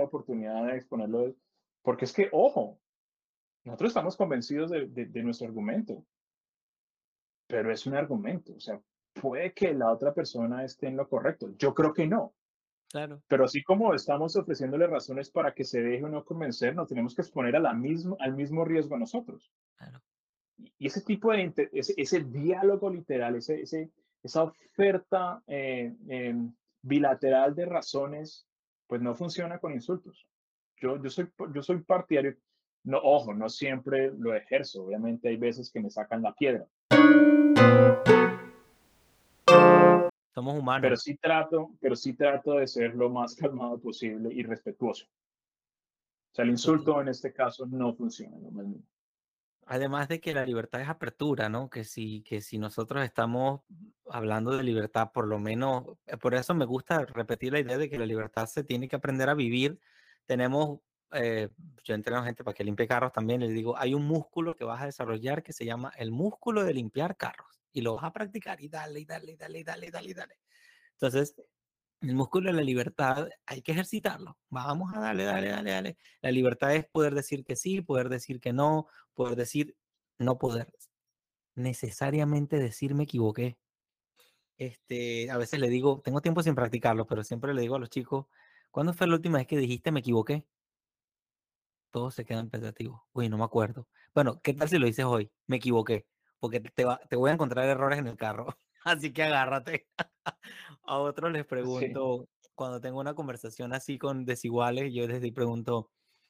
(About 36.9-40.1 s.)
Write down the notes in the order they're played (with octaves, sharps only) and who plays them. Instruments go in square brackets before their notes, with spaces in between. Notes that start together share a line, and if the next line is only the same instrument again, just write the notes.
[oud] D4 D#4 C#5
A#2 B3 C4
F#3 B3 A4
[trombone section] D3 F3 G#3 [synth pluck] C5 D6 E7